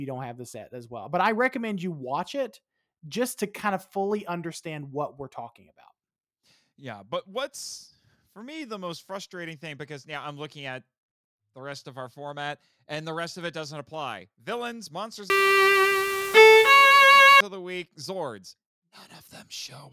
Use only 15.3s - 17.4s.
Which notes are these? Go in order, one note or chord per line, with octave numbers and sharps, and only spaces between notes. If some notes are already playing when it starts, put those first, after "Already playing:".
Already playing: G4
A4
C#5